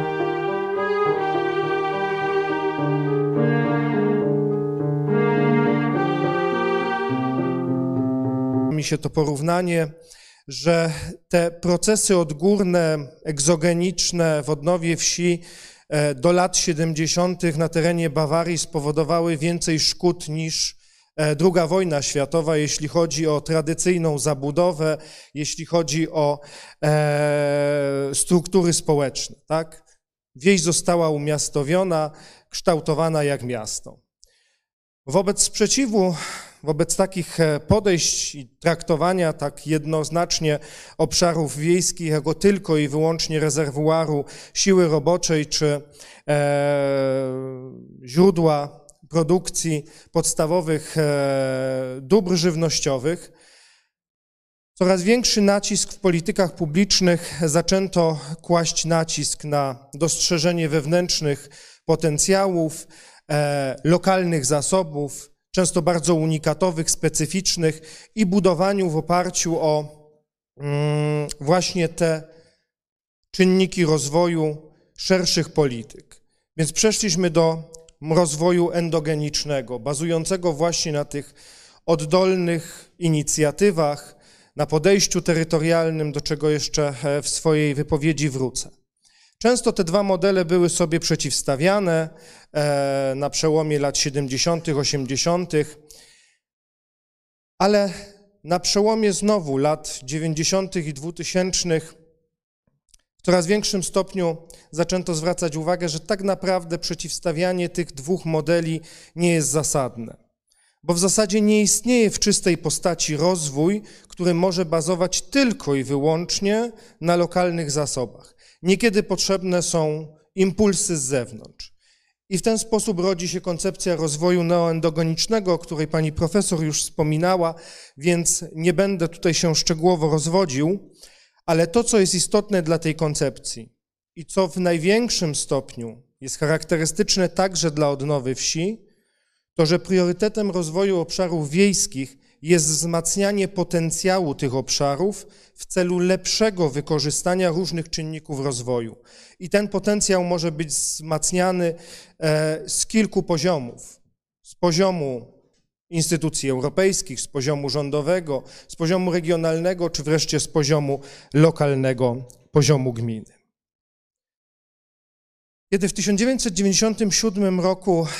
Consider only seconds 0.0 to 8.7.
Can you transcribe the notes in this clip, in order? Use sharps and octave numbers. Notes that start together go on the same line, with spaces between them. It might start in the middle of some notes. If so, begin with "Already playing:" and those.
Already playing: D#3 G4
F4
G3
G3 G#4
D#3
G4
F4
D#3
G3
D#3
D#4
D3
G#4
D3 A#3
D3
G#3
D3
G#4
D3
G#3 A#3
D3
D3
F3 G4
F3
A#3
A#3
C3
F3
C3
C3
C3
C3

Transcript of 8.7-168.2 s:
mi się to porównanie, że te procesy odgórne, egzogeniczne w odnowie wsi do lat 70. na terenie Bawarii spowodowały więcej szkód niż e, II wojna światowa, jeśli chodzi o tradycyjną zabudowę, jeśli chodzi o e, struktury społeczne. Tak? Wieś została umiastowiona, kształtowana jak miasto. Wobec sprzeciwu, wobec takich e, podejść i traktowania tak jednoznacznie obszarów wiejskich jako tylko i wyłącznie rezerwuaru siły roboczej czy e, źródła produkcji podstawowych e, dóbr żywnościowych, Coraz większy nacisk w politykach publicznych zaczęto kłaść nacisk na dostrzeżenie wewnętrznych potencjałów, e, lokalnych zasobów, często bardzo unikatowych, specyficznych i budowaniu w oparciu o mm, właśnie te czynniki rozwoju szerszych polityk. Więc przeszliśmy do rozwoju endogenicznego, bazującego właśnie na tych oddolnych inicjatywach, na podejściu terytorialnym, do czego jeszcze e, w swojej wypowiedzi wrócę. Często te dwa modele były sobie przeciwstawiane e, na przełomie lat 70., 80., ale na przełomie znowu lat 90. i 2000 w coraz większym stopniu zaczęto zwracać uwagę, że tak naprawdę przeciwstawianie tych dwóch modeli nie jest zasadne bo w zasadzie nie istnieje w czystej postaci rozwój, który może bazować tylko i wyłącznie na lokalnych zasobach. Niekiedy potrzebne są impulsy z zewnątrz. I w ten sposób rodzi się koncepcja rozwoju neoendogenicznego, o której pani profesor już wspominała, więc nie będę tutaj się szczegółowo rozwodził, ale to, co jest istotne dla tej koncepcji i co w największym stopniu jest charakterystyczne także dla odnowy wsi, to, że priorytetem rozwoju obszarów wiejskich jest wzmacnianie potencjału tych obszarów w celu lepszego wykorzystania różnych czynników rozwoju. I ten potencjał może być wzmacniany e, z kilku poziomów. Z poziomu instytucji europejskich, z poziomu rządowego, z poziomu regionalnego, czy wreszcie z poziomu lokalnego, poziomu gminy. Kiedy w 1997 roku